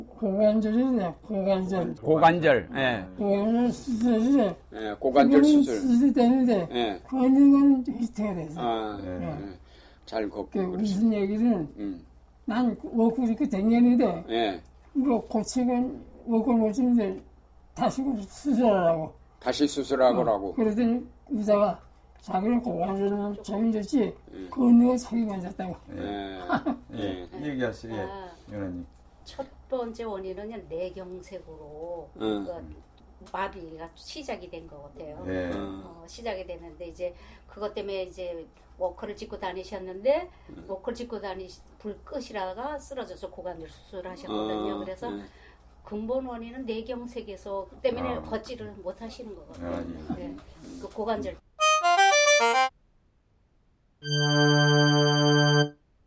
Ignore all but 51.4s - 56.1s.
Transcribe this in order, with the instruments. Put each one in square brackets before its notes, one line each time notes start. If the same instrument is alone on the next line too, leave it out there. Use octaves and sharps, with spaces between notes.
[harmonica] D#5
F4
G4
D5
D5
A#3
C4
[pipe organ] D3 G6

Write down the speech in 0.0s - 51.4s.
고관절이래, 고관절. 고관절, 예. 고관절 수술이래. 예, 고관절 수술. 수술되는데, 예. 걷는 건 히트가 돼서. 아, 네. 예. 잘 걷고 그 그러시 무슨 얘기는, 음. 난 워크 이렇게 댕겼는데, 예. 이거 고치건 워크 못 치는데, 다시 수술하라고. 다시 수술하고라고. 어, 그러더니 의사가 자기는 고관절은 적응됐지 걷는 거 자기 만졌다고. 예. 예, 얘기하세요, 예, 아. 연하님. 첫 번째 원인은 뇌경색으로 응. 그 마비가 시작이 된것 같아요. 예. 어, 시작이 되는데 이제 그것 때문에 이제 워커를 짚고 다니셨는데 워커를 짚고 다니 불 끄시다가 쓰러져서 고관절 수술하셨거든요. 어, 그래서 네. 근본 원인은 뇌경색에서 때문에 아. 걷지를 못 하시는 거거든요. 아, 네. 그 고관절